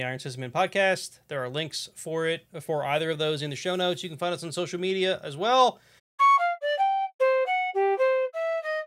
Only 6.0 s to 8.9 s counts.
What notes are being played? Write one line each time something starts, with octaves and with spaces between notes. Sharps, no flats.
C#6
F5
D5
G5
C5
F#5
G4
C5
E5
D#5